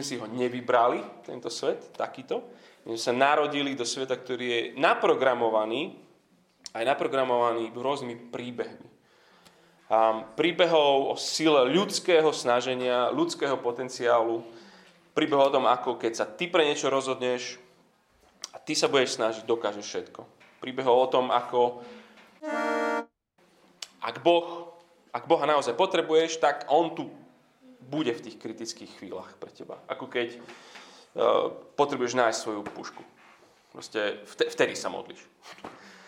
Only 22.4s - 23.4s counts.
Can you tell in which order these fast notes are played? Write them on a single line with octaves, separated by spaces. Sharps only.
D#4 D4 A#3 A#4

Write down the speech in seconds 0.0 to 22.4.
si ho nevybrali, tento svet, takýto. My sme sa narodili do sveta, ktorý je naprogramovaný, aj naprogramovaný rôznymi príbehmi. A príbehov o sile ľudského snaženia, ľudského potenciálu, príbehov o tom, ako keď sa ty pre niečo rozhodneš a ty sa budeš snažiť, dokážeš všetko. Príbehov o tom, ako